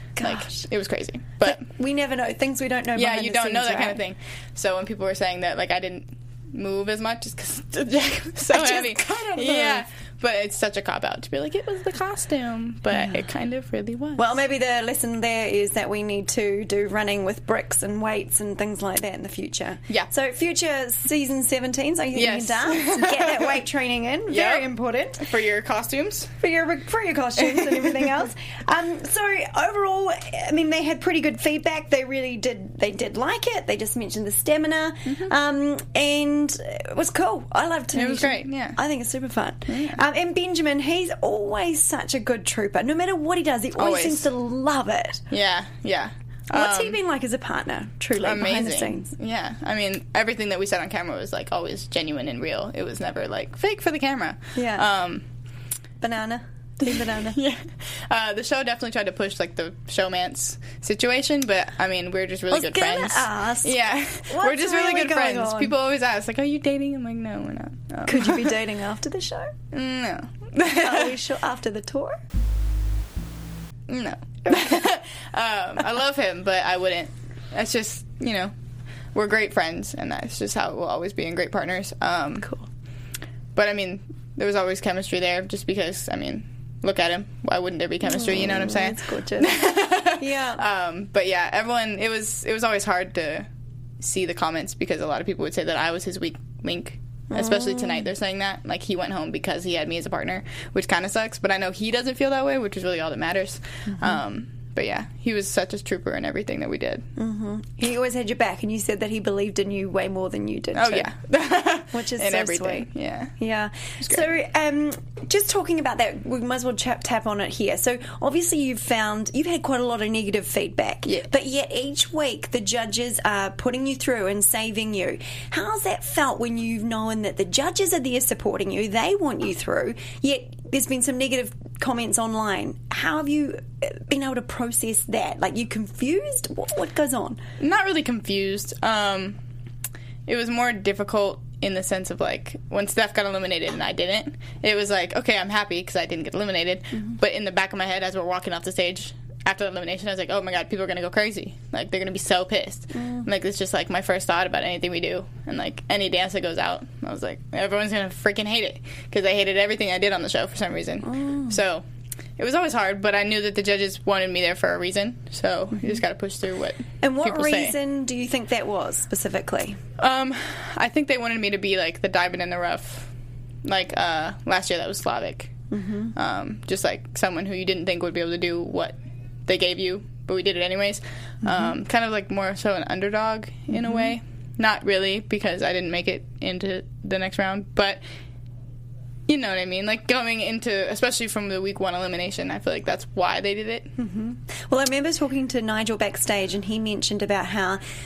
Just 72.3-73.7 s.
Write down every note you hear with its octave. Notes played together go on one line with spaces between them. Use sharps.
G#1 D#4
A#1 E3